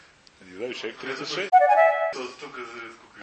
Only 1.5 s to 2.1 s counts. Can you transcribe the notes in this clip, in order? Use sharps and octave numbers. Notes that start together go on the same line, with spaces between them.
F#5
D5
G#5
E5